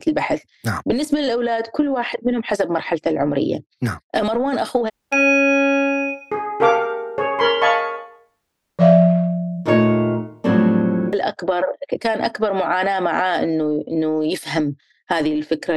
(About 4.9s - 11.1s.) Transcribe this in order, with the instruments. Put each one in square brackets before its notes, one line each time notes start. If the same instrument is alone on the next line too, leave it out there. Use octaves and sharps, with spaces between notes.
[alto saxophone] C#4 [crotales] D#7
[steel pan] G#4
G4 A4 A#4 F5 D6
G#4 C#5
A#4 B5 C6
D#5 F5 G#5 A5 B5 C#6
[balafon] F3 D5 E5 F5
[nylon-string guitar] D#2 A#2 A3 D#4 G4 C#5
F2 A2 F#3 G3 C4 D4